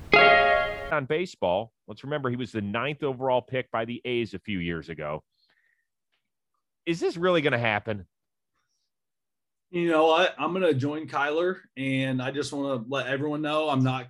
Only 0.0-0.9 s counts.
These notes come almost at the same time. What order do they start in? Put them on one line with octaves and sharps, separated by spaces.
G#4 F5 C#5 D#5